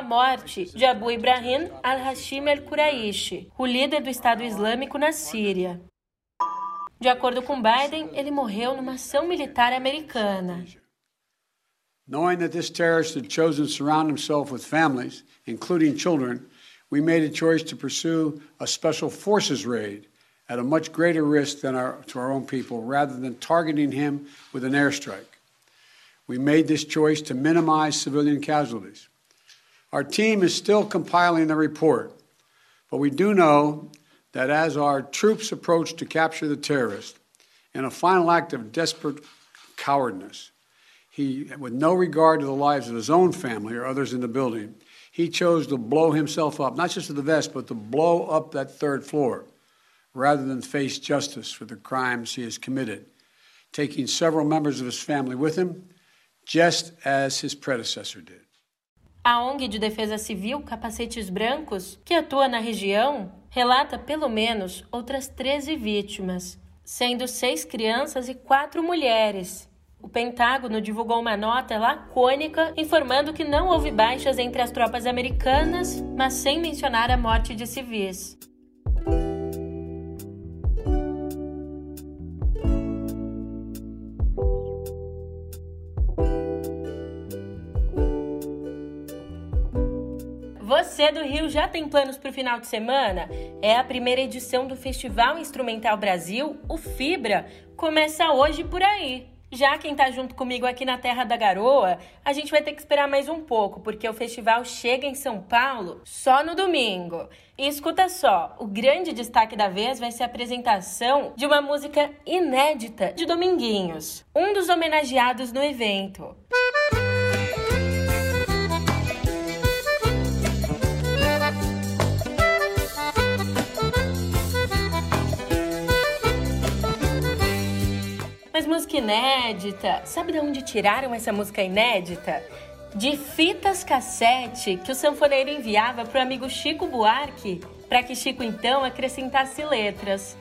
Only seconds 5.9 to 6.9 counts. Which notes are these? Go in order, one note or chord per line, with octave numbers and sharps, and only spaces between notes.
B5 D6